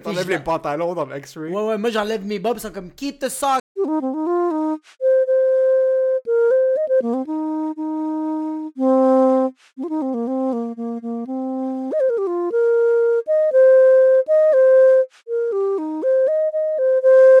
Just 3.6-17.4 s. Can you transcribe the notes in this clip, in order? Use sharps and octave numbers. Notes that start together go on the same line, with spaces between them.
G4
C4
D#4
C4
D#4
F4
D#4
C5
C5
A#4
C5
D#5
C5
A#3
C4
D#4
D#4
C4
C4
F4
D#4
C4
A#3
C4
A#3
A#3
A#3
C4
D#5
C5
A#4
G4
F4
A#4
D#5
C5
D#5
C5
A#4
G4
D#4
C5
D#5
D#5
C5
C5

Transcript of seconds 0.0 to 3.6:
T'enlèves les pantalons dans le X-ray. Ouais, ouais, moi j'enlève mes puis ils sont comme Keep the socks.